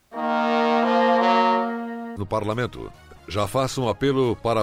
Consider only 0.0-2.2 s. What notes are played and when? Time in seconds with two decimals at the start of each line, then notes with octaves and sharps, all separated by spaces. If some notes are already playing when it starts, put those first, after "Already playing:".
0.15 D#3 A#3
0.85 F3
1.20 F#3